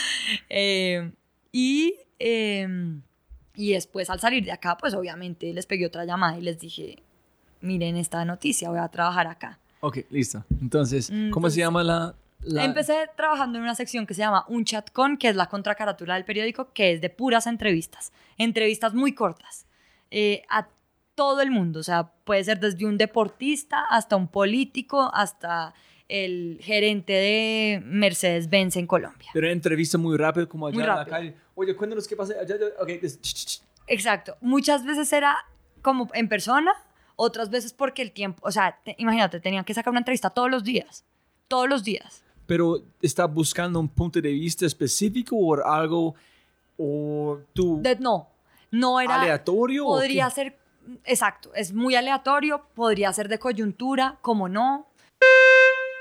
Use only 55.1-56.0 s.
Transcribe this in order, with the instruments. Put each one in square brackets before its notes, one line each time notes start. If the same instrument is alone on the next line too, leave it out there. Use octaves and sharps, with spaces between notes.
[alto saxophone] C5